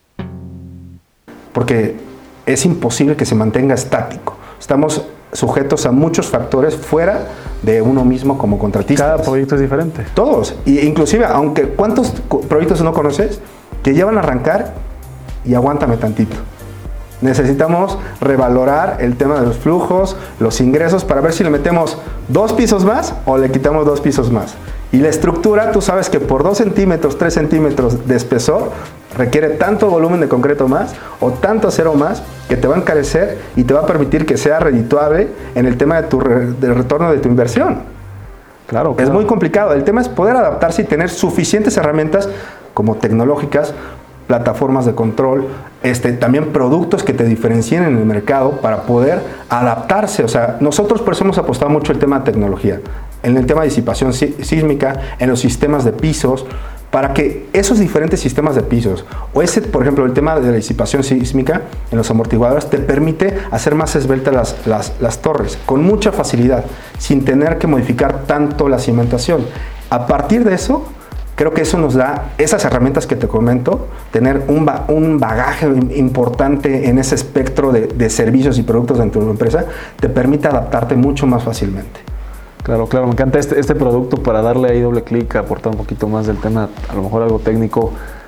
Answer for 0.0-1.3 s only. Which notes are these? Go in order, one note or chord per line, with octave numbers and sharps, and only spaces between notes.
F2 C3 F#3